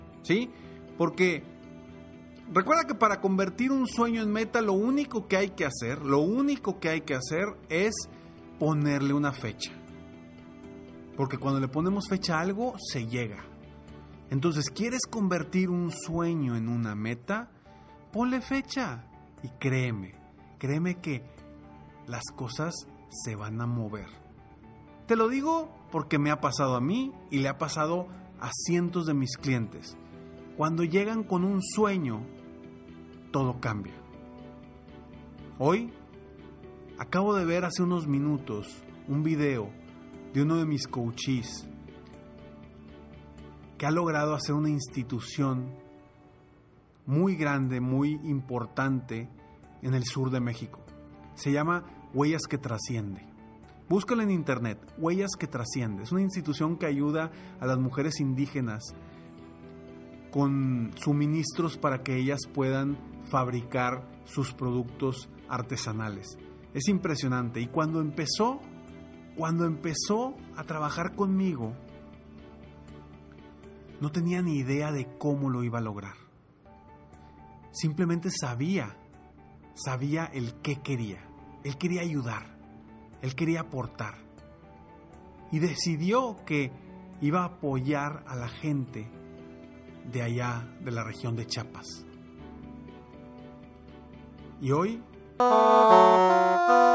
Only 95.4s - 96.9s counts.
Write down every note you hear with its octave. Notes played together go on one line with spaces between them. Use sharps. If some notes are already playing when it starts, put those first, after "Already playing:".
Already playing: B3
A3
F#3
F4
B3